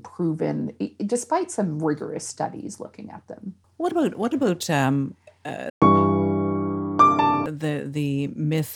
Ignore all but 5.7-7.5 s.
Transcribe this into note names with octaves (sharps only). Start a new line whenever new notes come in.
G2 E3 G3 C#6
D6
A5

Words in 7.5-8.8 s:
the the myth,